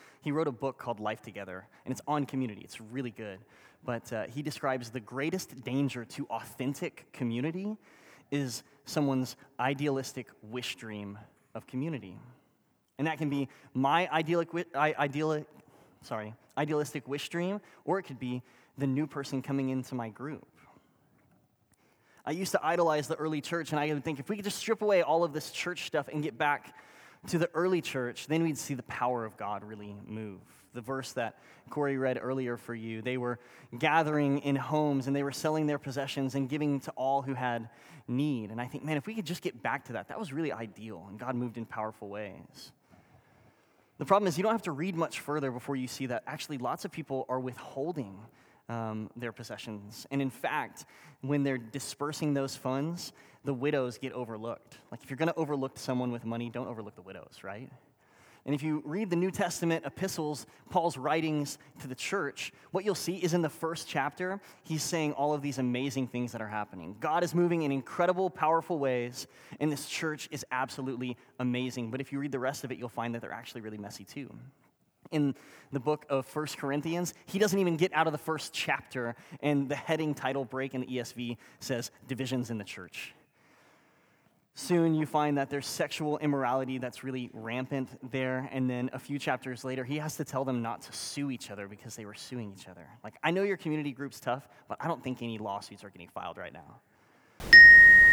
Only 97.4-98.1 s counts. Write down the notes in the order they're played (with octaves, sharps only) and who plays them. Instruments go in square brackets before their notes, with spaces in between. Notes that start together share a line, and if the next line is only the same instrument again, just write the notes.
[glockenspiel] A#6